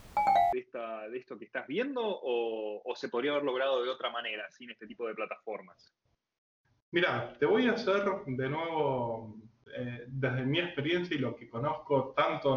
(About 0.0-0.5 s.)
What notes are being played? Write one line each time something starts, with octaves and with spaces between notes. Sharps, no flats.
G#5
G5
F5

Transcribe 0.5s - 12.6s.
de, esta, de esto que estás viendo o, se podría haber logrado de otra manera sin este tipo de plataformas? Mira, te voy a hacer de nuevo eh, desde mi experiencia y lo que conozco tanto